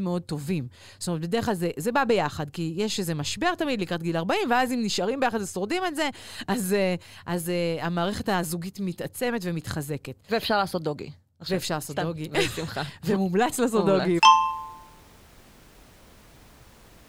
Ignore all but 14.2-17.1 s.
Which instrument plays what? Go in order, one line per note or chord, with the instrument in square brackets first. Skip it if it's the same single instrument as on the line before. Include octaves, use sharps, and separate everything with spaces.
[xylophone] A5 C6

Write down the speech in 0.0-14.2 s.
מאוד טובים. זאת אומרת, בדרך כלל זה, זה בא ביחד, כי יש איזה משבר תמיד לקראת גיל 40, ואז אם נשארים ביחד ושורדים את זה, אז, אה, אז אה, המערכת הזוגית מתעצמת ומתחזקת. ואפשר לעשות דוגי. ואפשר לעשות דוגי. בשמחה. ומומלץ לעשות. דוגי,